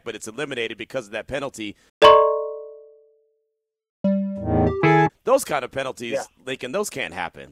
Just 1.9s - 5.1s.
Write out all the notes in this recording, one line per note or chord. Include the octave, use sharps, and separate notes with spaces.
A4 D5 D#5 A#5 C6 C#6
G3
E2 A2 D#3
G4
D#3 E4 G#4 A4 G#5 A5